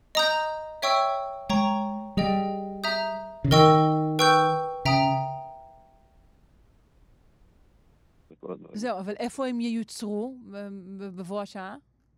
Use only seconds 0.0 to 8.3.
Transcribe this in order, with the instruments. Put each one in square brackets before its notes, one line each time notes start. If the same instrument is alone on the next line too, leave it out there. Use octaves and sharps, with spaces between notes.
[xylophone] D#5 A#5 D#6 G6
C#5 E5 G5 C#6 E6
[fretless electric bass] G#3 [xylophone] C#5 G5 A#5 C#6
[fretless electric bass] G3 [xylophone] G#4 D#5 G5
[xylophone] E5 A#5 D#6 G6
[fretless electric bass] C#3
[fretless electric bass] D#3 [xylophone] A#4 D#5 G5 C#6 E6
[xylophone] B4 G5 C#6 E6 G6
[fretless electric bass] C#3 [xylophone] E5 G5 A#5 D#6